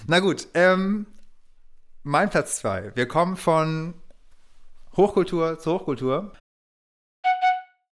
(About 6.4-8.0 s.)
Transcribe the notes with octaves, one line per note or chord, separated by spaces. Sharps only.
F#5
F#5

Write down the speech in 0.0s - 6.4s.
Na gut, ähm, mein Platz zwei. Wir kommen von Hochkultur zu Hochkultur.